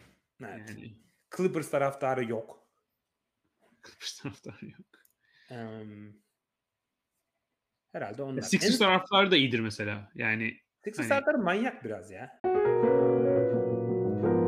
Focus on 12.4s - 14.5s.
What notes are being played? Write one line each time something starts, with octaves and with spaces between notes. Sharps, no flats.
F#4
G#4
B2 A#4
A#3 C#4 B4
B2
A#3 C#4
C#5
A#2 B4
F#3 A#3
A#2
F#3 A#3
G#2
F3 B3 A#4